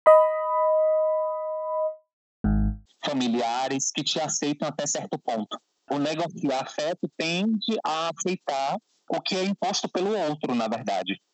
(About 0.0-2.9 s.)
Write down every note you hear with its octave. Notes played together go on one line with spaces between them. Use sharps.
D#5 B5
G#1 G#2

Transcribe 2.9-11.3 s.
familiares que te aceitam até certo ponto. O negociar afeto tende a aceitar o que é imposto pelo outro, na verdade.